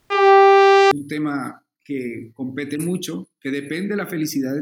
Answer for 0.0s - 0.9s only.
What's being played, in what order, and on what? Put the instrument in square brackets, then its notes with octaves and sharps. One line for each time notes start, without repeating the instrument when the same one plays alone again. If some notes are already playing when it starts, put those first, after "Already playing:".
[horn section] G4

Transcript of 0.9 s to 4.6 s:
un tema que compete mucho, que depende de la felicidad de